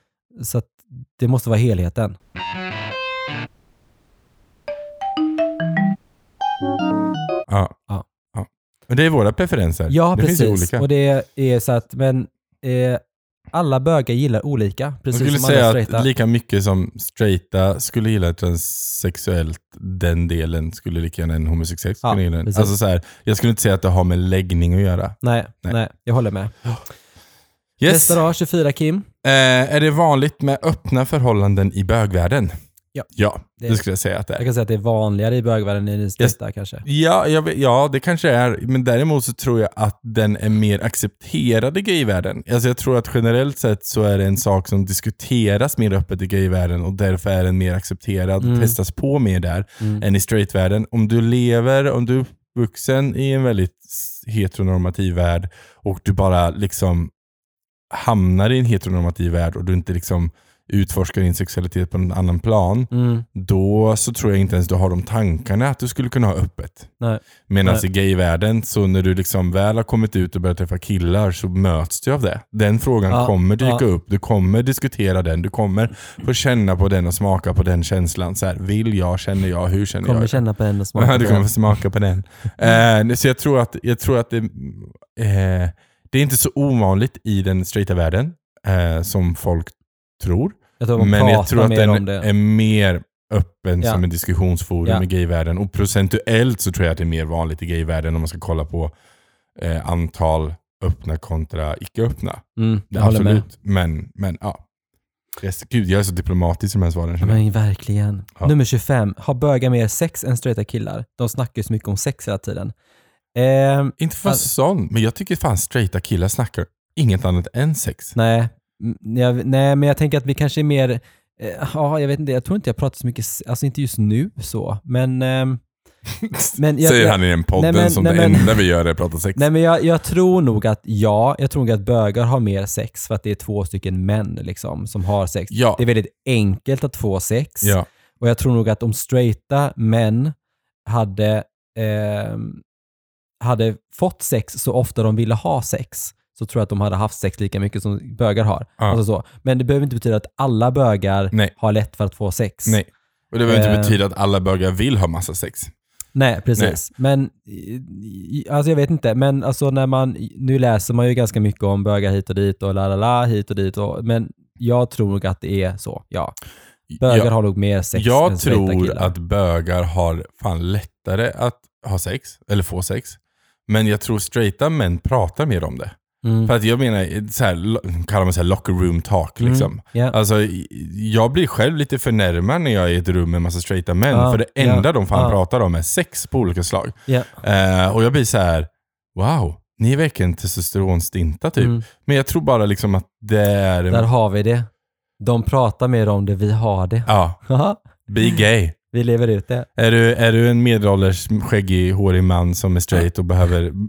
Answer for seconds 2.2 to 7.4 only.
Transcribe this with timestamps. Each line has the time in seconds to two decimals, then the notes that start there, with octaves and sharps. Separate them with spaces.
2.36 F#2 A#5
2.54 F#3
2.70 G#2 E4
2.91 C5
3.28 A#2 D3
4.68 D5
5.01 G5
5.17 D#4
5.38 E5
5.60 E3
5.77 G3
6.41 G5 G#5
6.61 G#2 C#4 D4 F#4
6.79 F#3 C#4 D#4 F5
6.91 A2
7.14 D#3 F#5
7.29 F4 F#4 C#5 D#5 F#5